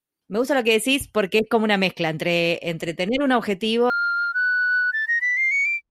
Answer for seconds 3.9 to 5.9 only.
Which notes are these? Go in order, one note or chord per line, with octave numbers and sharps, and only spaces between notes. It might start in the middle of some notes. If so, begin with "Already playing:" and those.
Already playing: F6
F#6
A6
A#6
B6
C7
C#7
D7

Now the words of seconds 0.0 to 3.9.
Me gusta lo que decís porque es como una mezcla entre, entre tener un objetivo